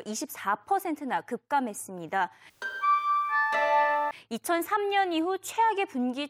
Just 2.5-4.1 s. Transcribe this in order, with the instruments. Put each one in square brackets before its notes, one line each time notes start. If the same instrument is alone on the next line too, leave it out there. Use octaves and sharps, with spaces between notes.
[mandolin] G6
[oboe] D6
A5
[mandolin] D4 E5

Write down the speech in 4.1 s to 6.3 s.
2003년 이후 최악의 분기